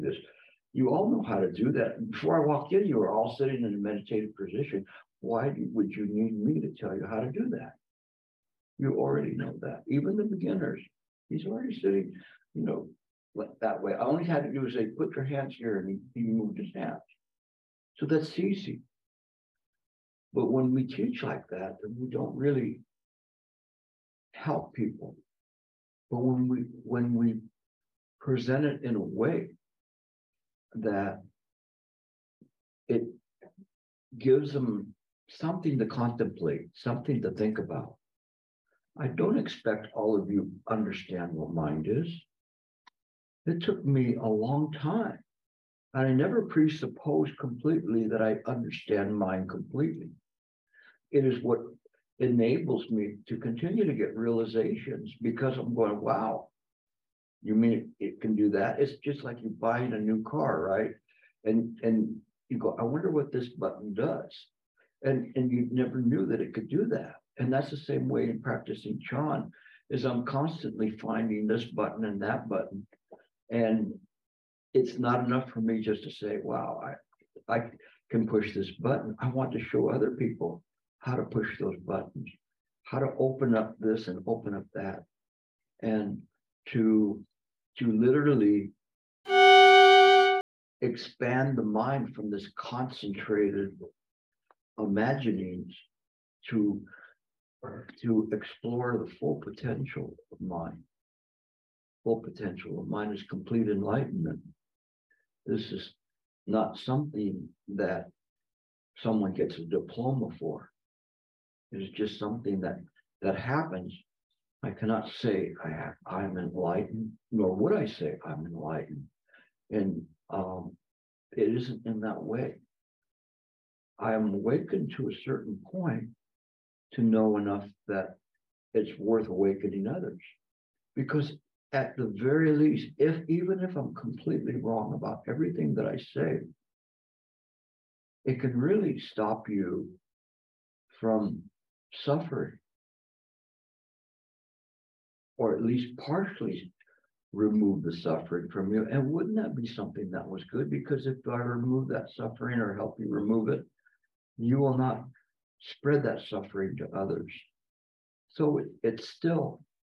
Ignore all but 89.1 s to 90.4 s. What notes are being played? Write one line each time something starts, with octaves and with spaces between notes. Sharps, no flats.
G4 F#5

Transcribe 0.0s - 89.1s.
this. You all know how to do that. Before I walked in, you were all sitting in a meditative position. Why would you need me to tell you how to do that? You already know that. Even the beginners, he's already sitting, you know, that way. I only had to do is say, put your hands here, and he, he moved his hands. So that's easy. But when we teach like that, we don't really help people. But when we when we present it in a way that it gives them something to contemplate, something to think about, I don't expect all of you understand what mind is. It took me a long time. And I never presupposed completely that I understand mind completely. It is what enables me to continue to get realizations because I'm going, wow, you mean it can do that? It's just like you buying a new car, right? And and you go, I wonder what this button does. And and you never knew that it could do that. And that's the same way in practicing Chan, is I'm constantly finding this button and that button. And it's not enough for me just to say, wow, I, I can push this button. I want to show other people how to push those buttons, how to open up this and open up that, and to to literally